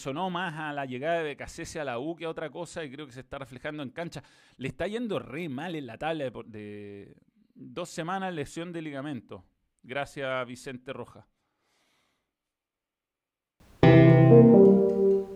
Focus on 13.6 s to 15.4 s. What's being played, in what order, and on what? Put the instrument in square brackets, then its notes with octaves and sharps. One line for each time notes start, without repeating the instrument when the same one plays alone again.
[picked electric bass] C3 [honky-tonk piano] E3
[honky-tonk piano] E3
A#3
G3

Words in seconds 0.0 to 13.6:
sonó más a la llegada de Cacese a la U que a otra cosa y creo que se está reflejando en cancha. Le está yendo re mal en la tabla de, dos semanas lesión de ligamento. Gracias Vicente Roja.